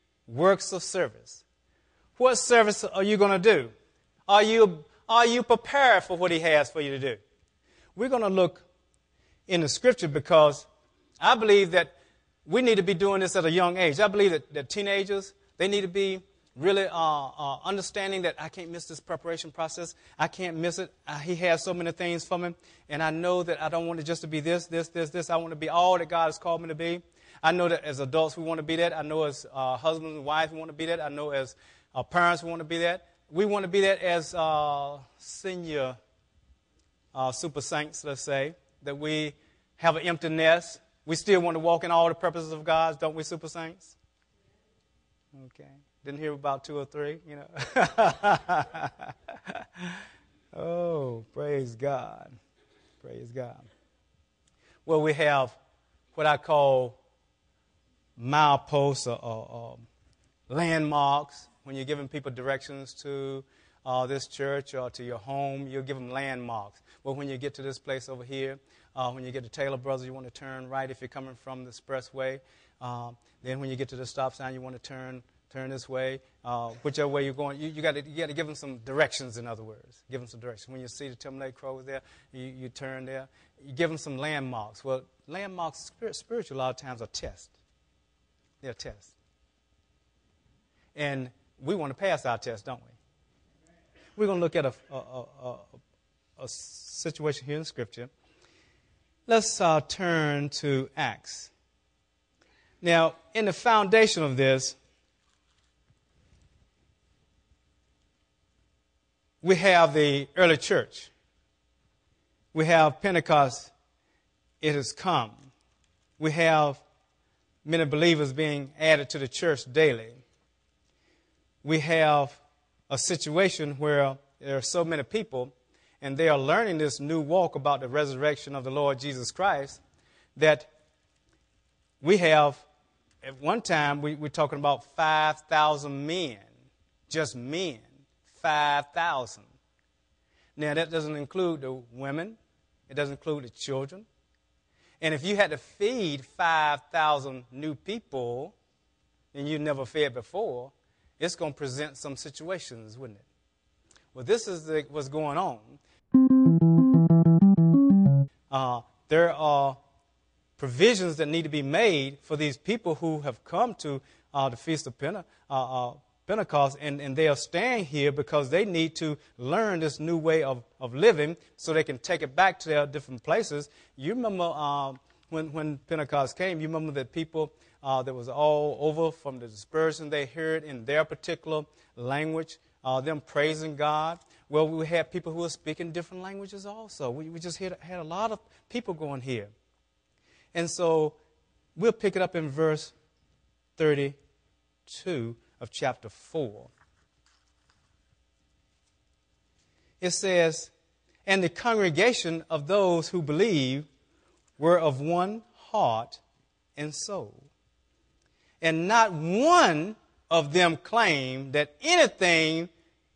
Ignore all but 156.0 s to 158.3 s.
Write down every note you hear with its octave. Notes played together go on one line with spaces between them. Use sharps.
C4
C4
E3
E3
C4
E3
E3
E3
G3
E3
C#4
G3
C#3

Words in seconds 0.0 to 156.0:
Works of service. What service are you going to do? Are you, are you prepared for what He has for you to do? We're going to look in the scripture because I believe that we need to be doing this at a young age. I believe that, that teenagers, they need to be really uh, uh, understanding that I can't miss this preparation process. I can't miss it. He has so many things for me. And I know that I don't want it just to be this, this, this, this. I want to be all that God has called me to be. I know that as adults we want to be that. I know as uh, husbands and wives we want to be that. I know as uh, parents we want to be that. We want to be that as uh, senior uh, super saints, let's say, that we have an empty nest. We still want to walk in all the purposes of God, don't we, super saints? Okay. Didn't hear about two or three, you know. oh, praise God. Praise God. Well, we have what I call mileposts or, or, or landmarks when you're giving people directions to uh, this church or to your home, you'll give them landmarks. But when you get to this place over here, uh, when you get to Taylor Brothers, you want to turn right if you're coming from the expressway. Uh, then when you get to the stop sign, you want to turn turn this way, uh, whichever way you're going. You, you got to give them some directions. In other words, give them some directions. When you see the Timberlake Crow there, you, you turn there. You give them some landmarks. Well, landmarks spiritual a lot of times are tests. They're tests. and we want to pass our test, don't we? We're going to look at a, a, a, a situation here in Scripture. Let's uh, turn to Acts. Now, in the foundation of this, we have the early church. We have Pentecost. It has come. We have many believers being added to the church daily. We have a situation where there are so many people and they are learning this new walk about the resurrection of the Lord Jesus Christ that we have, at one time, we're talking about 5,000 men, just men, 5,000. Now, that doesn't include the women, it doesn't include the children. And if you had to feed 5,000 new people, and you never fed before, it's going to present some situations, wouldn't it? Well, this is the, what's going on.